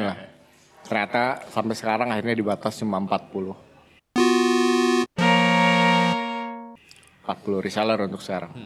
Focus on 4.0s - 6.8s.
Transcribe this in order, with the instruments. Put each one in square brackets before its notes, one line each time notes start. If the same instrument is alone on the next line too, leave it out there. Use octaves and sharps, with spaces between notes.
[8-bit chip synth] B3 F4 F#4
[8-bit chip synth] F3 [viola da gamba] A#3 A#4 C#5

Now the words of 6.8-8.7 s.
40 reseller untuk sekarang.